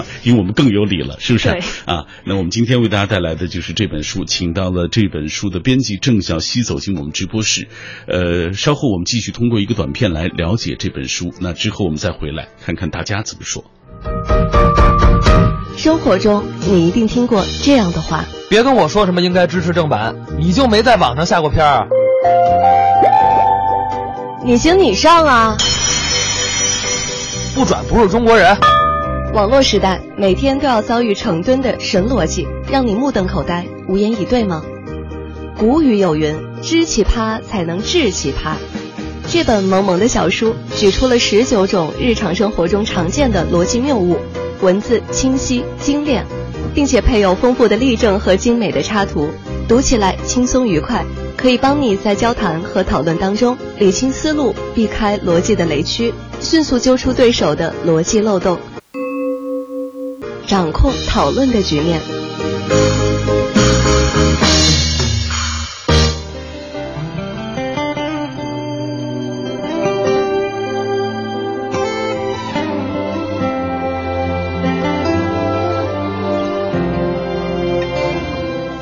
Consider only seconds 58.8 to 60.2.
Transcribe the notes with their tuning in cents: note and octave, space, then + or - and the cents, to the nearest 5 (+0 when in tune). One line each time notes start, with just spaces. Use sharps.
C#4 -15 C5 -45